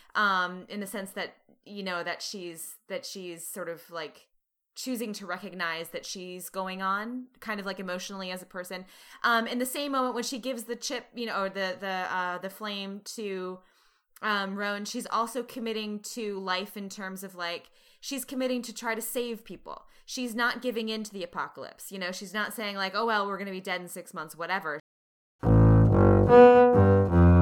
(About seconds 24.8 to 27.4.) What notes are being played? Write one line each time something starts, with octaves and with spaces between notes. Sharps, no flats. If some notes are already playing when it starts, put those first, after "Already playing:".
A1
G1
B3
G2
F2